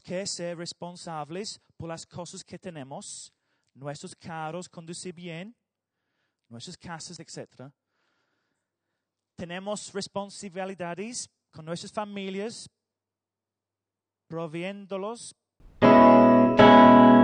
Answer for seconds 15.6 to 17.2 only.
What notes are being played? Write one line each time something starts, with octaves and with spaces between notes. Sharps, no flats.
B2 G#3 C#4 E4
B2 G#3 C#4 E4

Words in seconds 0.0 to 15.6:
que ser responsables por las cosas que tenemos, nuestros carros, conducir bien, nuestras casas, etc. Tenemos responsabilidades con nuestras familias, proviéndolos